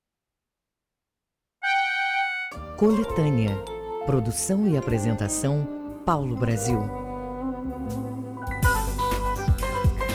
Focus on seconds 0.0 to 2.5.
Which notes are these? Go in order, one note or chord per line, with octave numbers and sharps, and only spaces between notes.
F#5 G5